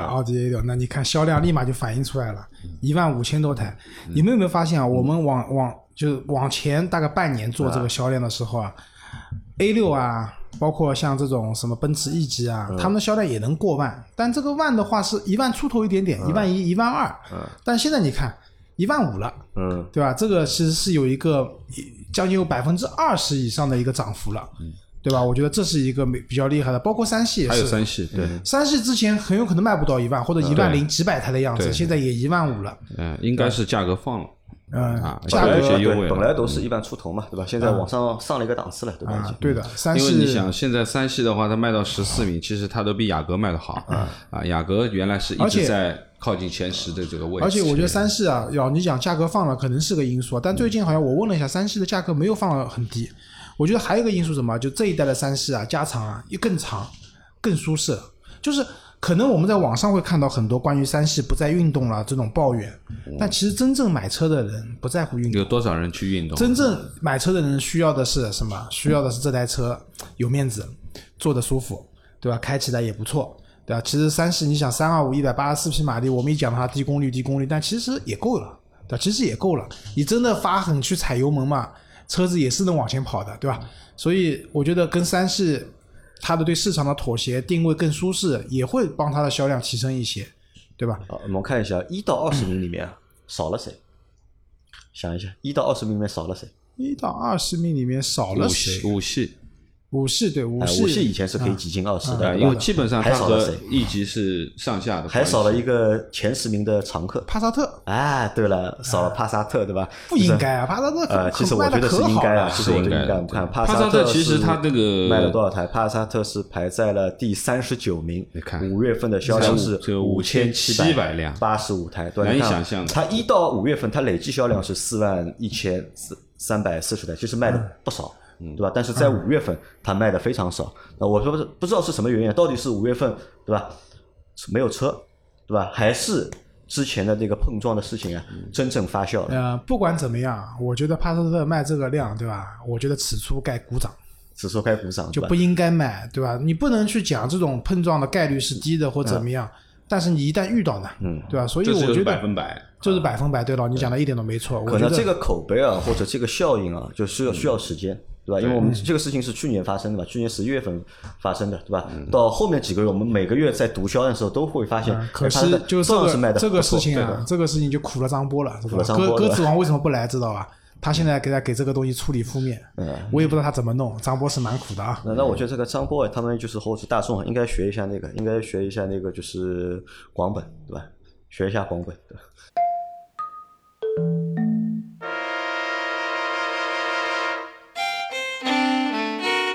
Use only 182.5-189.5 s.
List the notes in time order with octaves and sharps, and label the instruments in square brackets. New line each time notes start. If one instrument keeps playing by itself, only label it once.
[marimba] F5
D#6
A4
E3
A3
[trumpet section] E4 F4 A#4 C5 C#5 D#5
[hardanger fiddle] F5 G5
C5
C4 D4
A3
F#4 A#4